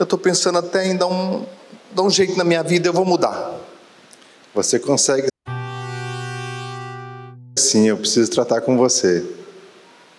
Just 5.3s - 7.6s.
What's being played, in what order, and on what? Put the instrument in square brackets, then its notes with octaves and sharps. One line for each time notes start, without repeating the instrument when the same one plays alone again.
[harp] B2 [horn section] F#4 G4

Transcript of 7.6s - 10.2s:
sim, eu preciso tratar com você.